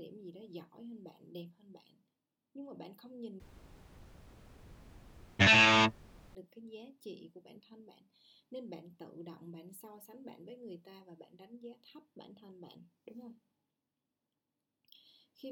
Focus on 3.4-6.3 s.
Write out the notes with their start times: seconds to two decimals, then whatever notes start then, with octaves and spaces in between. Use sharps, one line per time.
5.40 G2
5.46 A3
5.52 A2